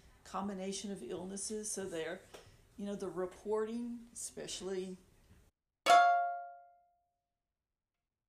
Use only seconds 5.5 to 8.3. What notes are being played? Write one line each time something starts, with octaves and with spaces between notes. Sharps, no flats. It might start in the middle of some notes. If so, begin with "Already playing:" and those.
C#5 E5 F5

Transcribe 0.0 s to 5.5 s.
combination of illnesses. So they're, you know, the reporting, especially